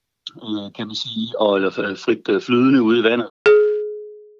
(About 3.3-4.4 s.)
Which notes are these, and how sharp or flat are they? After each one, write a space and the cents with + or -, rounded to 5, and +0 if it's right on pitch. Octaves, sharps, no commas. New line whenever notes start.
G#4 +20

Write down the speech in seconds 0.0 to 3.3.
øh, kan man sige, og, eller øh, frit øh, flydende ude i vandet.